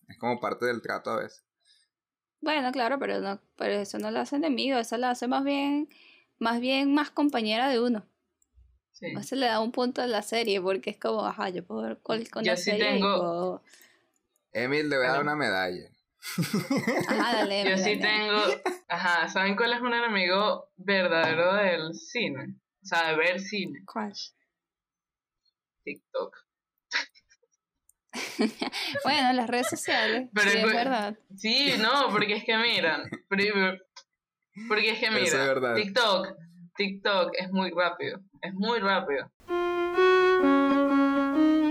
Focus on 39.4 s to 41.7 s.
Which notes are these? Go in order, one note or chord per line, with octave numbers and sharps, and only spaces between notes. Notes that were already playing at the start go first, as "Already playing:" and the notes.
F4
F#4
C#4
C#4
D#4